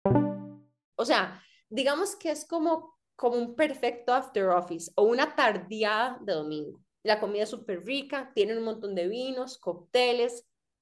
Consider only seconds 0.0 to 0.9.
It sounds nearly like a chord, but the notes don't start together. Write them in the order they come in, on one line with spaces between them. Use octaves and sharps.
G3 B2 D4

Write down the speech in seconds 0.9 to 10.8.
O sea, digamos que es como, como un perfecto after office o una tardeada de domingo. La comida es súper rica, tienen un montón de vinos, cócteles,